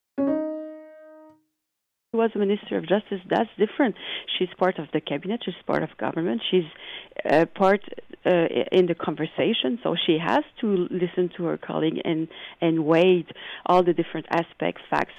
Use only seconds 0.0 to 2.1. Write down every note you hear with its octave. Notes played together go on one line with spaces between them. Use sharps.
C#4
D#4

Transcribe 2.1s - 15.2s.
was a Minister of Justice, that's different. She's part of the cabinet, she's part of government, she's uh, part uh, in the conversation, so she has to listen to her colleague and and weigh all the different aspects, facts